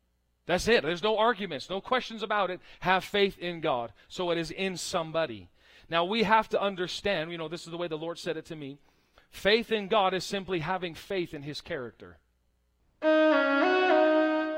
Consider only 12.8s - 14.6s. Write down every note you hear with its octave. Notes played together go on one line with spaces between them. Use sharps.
D#4
C#4
F#4
D#4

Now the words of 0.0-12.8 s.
That's it. There's no arguments, no questions about it. Have faith in God. So it is in somebody. Now we have to understand, you know, this is the way the Lord said it to me. Faith in God is simply having faith in His character.